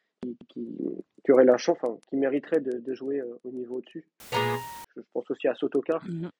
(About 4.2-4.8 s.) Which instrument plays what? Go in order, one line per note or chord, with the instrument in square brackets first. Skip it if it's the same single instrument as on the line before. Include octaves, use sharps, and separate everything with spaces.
[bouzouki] A#2 G#3 B3 A#5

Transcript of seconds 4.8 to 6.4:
Je pense aussi à Sotoka, mm-hmm.